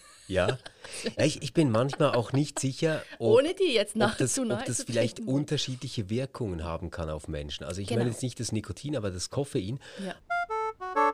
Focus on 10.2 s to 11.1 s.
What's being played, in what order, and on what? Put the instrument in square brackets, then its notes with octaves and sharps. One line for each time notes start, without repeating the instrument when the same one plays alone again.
[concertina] F5
A4
F#4
D4 A4 C#5